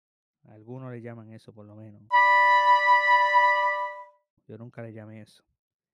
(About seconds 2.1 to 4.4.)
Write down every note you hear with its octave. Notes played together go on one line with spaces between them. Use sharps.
D5 B5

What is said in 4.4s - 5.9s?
Yo nunca le llamé eso